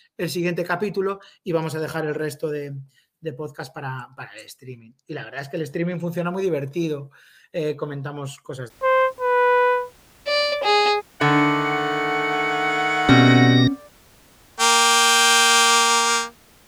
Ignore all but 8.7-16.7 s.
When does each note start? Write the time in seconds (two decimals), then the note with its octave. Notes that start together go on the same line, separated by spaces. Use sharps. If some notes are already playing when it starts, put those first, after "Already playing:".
8.82 C5
9.21 B4
10.27 D5
10.63 G#4
11.21 D3 D#3 A3 F#5
13.09 B2 G3 C4 C#4 A#6
14.60 A#3 G5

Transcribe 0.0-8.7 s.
el siguiente capítulo y vamos a dejar el resto de, podcast para, el streaming. Y la verdad es que el streaming funciona muy divertido. Eh, comentamos cosas